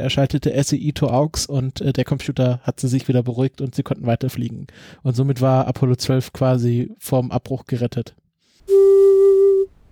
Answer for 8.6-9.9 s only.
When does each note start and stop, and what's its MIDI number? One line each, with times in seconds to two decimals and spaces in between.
8.69 9.61 67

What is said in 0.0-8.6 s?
Er schaltete SEI to AUX und äh, der Computer hat sie sich wieder beruhigt und sie konnten weiterfliegen. Und somit war Apollo 12 quasi vorm Abbruch gerettet.